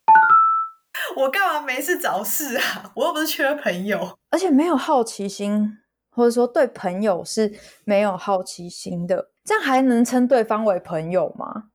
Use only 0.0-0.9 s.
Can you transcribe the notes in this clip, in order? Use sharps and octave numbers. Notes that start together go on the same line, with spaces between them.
A5
F#6
F6
E6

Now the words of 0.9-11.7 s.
我干嘛没事找事啊？我又不是缺朋友，而且没有好奇心。或者说对朋友是没有好奇心的，这样还能称对方为朋友吗？